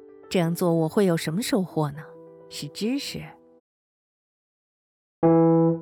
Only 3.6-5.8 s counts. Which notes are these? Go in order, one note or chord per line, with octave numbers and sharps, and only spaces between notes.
E3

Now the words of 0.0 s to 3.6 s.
这样做我会有什么收获呢？是知识，